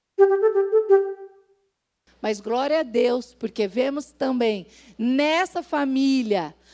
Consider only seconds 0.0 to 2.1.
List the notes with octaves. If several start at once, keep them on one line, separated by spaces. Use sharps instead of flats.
G4
G4
A4
G4
A4
G4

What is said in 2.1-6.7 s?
Mas glória a Deus, porque vemos também nessa família